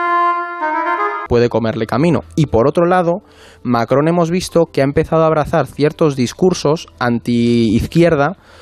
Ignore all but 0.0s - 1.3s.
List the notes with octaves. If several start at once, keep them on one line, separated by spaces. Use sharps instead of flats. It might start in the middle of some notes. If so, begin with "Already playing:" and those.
Already playing: F4
D#4
E4
F4
G#4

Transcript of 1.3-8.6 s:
puede comerle camino. Y por otro lado, Macron hemos visto que ha empezado a abrazar ciertos discursos anti-izquierda